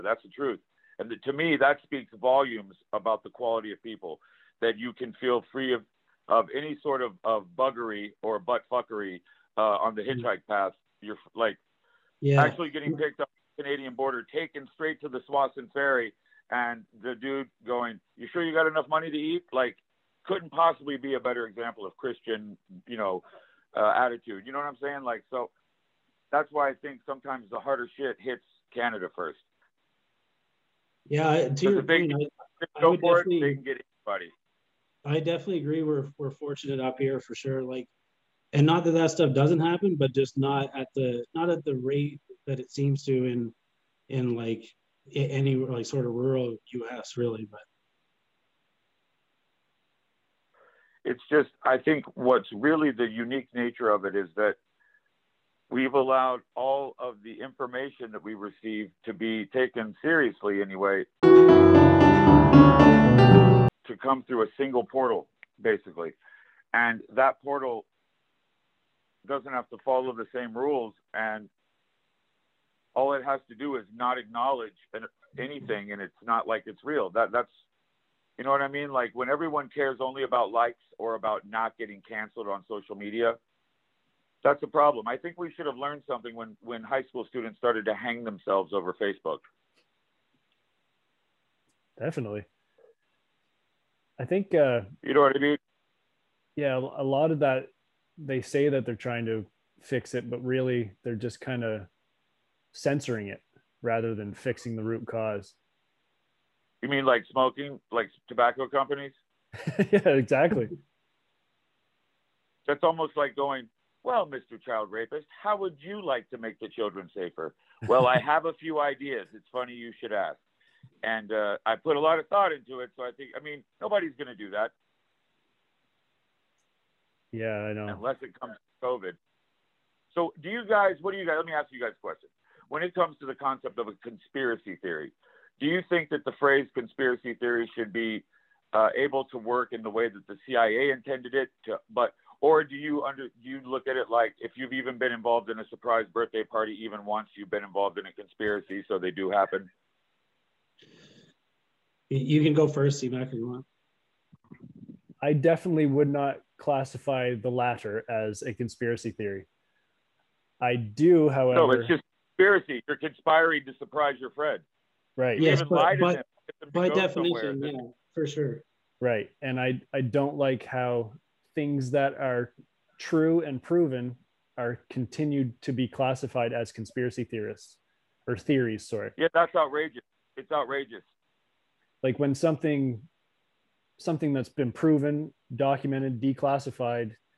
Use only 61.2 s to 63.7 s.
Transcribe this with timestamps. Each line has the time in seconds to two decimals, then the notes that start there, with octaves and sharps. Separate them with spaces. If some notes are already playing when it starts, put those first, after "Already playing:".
61.23 E3 F#4
61.49 F#2 E4
61.75 C#3 D4
62.00 G3 D4
62.27 D2 D4
62.53 D3 C#4
62.79 A3 D4
63.05 B2
63.18 G4
63.31 F#3 G4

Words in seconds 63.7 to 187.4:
to come through a single portal basically and that portal doesn't have to follow the same rules and all it has to do is not acknowledge anything and it's not like it's real that that's you know what I mean? Like when everyone cares only about likes or about not getting canceled on social media, that's a problem. I think we should have learned something when when high school students started to hang themselves over Facebook. Definitely. I think, uh, You know what I mean? Yeah, a lot of that, they say that they're trying to fix it, but really they're just kind of censoring it rather than fixing the root cause. You mean like smoking, like tobacco companies? yeah, exactly. That's almost like going, well, Mr. Child Rapist, how would you like to make the children safer? Well, I have a few ideas. It's funny you should ask. And uh, I put a lot of thought into it. So I think, I mean, nobody's going to do that Yeah, I know. unless it comes to COVID. So, do you guys, what do you guys, let me ask you guys a question. When it comes to the concept of a conspiracy theory, do you think that the phrase conspiracy theory should be uh, able to work in the way that the CIA intended it to, but, or do you under, do you look at it like if you've even been involved in a surprise birthday party even once, you've been involved in a conspiracy, so they do happen? you- you can go first, C-Mac, if you want. I definitely would not classify the latter as a conspiracy theory. I do, however, No, it's just conspiracy. You're conspiring to surprise your friend. right, You Yes, but- but- them, get them to By definition, somewhere. yeah, for sure. right, and I I don't like how things that are true and proven are continued to be classified as conspiracy theorists or theories. Sorry, Yeah, that's outrageous. It's outrageous. like when something something that's been proven, documented, declassified